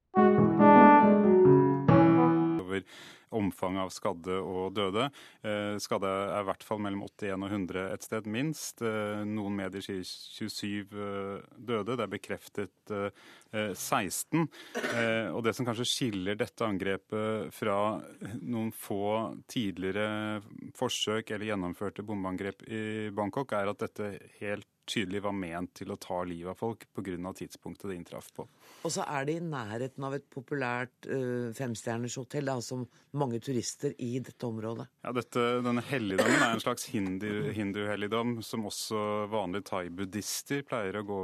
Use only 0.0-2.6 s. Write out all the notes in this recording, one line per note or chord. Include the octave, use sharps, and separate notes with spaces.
G#3 F#4
E3
G#3 D4
B3
A3
G#3
F#3
C#3
E3 C#4
B3